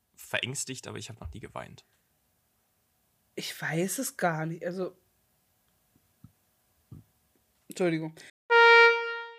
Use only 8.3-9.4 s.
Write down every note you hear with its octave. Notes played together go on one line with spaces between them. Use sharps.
A#4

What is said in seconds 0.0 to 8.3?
verängstigt, aber ich habe noch nie geweint. Ich weiß es gar nicht. Also. Entschuldigung.